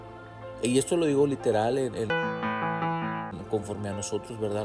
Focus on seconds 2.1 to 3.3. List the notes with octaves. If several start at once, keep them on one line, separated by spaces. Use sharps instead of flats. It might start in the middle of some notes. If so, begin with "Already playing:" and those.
Already playing: E3 B4
A2
A2
E3
E3
A2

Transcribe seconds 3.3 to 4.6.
conforme a nosotros, ¿verdad?